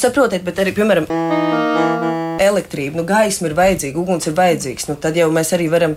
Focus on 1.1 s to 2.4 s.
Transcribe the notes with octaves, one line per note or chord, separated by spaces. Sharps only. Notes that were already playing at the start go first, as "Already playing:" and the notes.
Already playing: E3
D#4
A#3
E3
E3